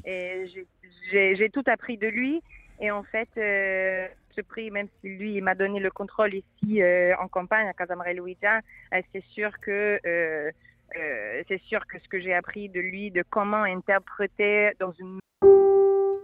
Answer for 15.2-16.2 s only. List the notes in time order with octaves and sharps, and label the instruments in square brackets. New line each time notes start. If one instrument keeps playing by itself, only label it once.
[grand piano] G4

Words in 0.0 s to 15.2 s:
Et j'ai- tout appris de lui. Et en fait, euh, ce prix, même si lui il m'a donné le contrôle ici euh, en campagne à Casamare Luisa, euh, c'est sûr que euh, c'est sûr que ce que j'ai appris de lui, de comment interpréter dans une